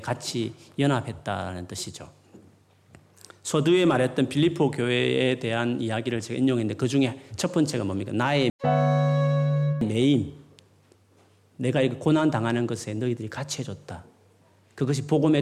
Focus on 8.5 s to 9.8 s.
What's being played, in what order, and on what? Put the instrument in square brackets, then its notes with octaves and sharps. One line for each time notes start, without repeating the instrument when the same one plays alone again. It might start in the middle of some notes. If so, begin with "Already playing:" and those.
[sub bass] D3 [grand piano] B3 E5 F#5 [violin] C#5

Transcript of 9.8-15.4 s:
매임. 내가 이 고난 당하는 것에 너희들이 같이 해줬다. 그것이 복음에